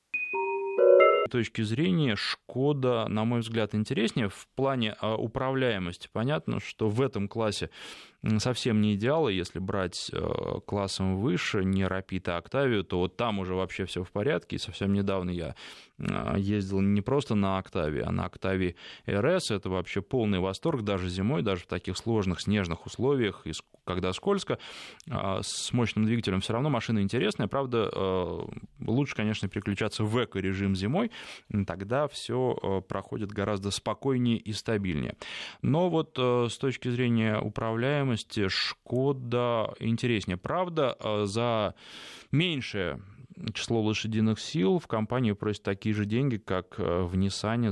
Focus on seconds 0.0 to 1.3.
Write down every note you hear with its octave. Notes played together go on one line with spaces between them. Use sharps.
D#7
G4 A#5
F#4 A#4 B4 C#5 D5
G#4 D#5 E6 C7 F7